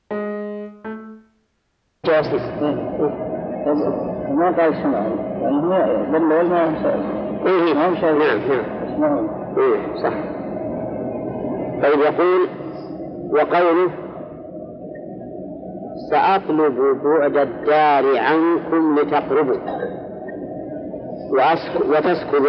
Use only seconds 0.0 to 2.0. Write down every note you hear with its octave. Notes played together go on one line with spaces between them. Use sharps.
G#3
A3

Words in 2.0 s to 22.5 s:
جواسيس ما قال اسمعوا يعني؟ هو بالليل ما إيه ما هم شيء نعم نعم إيه صح. طيب يقول وقوله سأطلب بعد الدار عنكم لتقربوا وتسكب